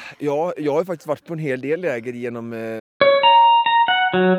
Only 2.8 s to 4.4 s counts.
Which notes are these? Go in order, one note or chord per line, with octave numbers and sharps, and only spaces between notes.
C#5
A#5
A#5
F#5
F#3